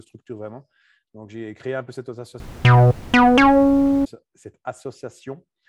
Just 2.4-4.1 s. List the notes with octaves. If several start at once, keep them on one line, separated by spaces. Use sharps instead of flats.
B2
B3
C#4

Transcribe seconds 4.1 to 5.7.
cette association